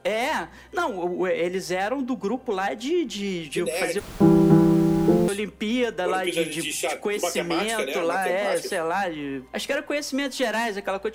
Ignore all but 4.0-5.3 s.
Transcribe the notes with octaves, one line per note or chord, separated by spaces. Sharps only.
E3 G3
E3 G3
F3 A3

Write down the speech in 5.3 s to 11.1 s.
Olimpíada, lá de, de, de, de conhecimento, né? lá, é, sei lá, de, acho que era conhecimentos gerais, aquela coisa,